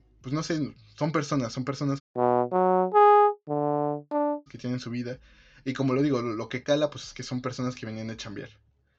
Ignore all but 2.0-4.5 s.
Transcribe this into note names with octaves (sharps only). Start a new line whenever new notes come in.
B2
F#3
G#4
D3
D4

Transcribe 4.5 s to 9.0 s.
que tienen su vida. Y como lo digo, lo que cala, pues es que son personas que venían de chambear.